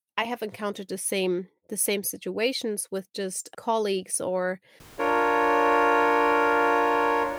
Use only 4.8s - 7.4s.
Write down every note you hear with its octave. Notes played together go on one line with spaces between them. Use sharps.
D4 F4 A#4 C#5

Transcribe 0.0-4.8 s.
I have encountered the same the same situations with just colleagues or